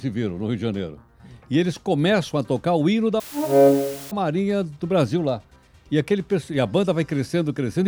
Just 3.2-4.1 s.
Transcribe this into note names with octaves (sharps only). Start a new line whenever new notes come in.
D4
D#4
C#3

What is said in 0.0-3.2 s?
se viram, no Rio de Janeiro. E eles começam a tocar o hino da